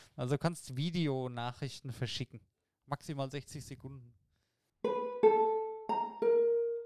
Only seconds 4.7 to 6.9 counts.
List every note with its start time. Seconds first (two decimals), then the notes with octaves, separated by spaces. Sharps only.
4.84 B4
5.23 A4
5.89 A#5
6.22 A#4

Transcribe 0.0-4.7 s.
Also kannst Videonachrichten verschicken. Maximal 60 Sekunden.